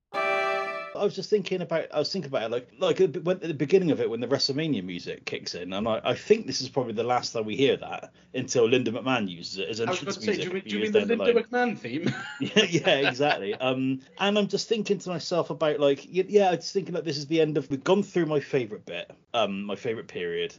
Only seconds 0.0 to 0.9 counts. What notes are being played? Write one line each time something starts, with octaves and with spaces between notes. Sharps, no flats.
G4 D5 E5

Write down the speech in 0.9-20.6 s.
I was just thinking about. I was thinking about it like like at the beginning of it when the WrestleMania music kicks in, and I, I think this is probably the last time we hear that until Linda McMahon uses it as entrance music. Say, do you, do you mean the Linda McMahon theme? yeah, yeah, exactly. Um, and I'm just thinking to myself about like yeah, I was thinking like this is the end of. We've gone through my favorite bit, um, my favorite period.